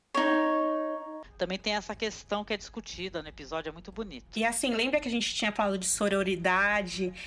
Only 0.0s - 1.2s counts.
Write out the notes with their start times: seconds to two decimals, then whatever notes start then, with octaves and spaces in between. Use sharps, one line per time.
0.14 D#4 C#5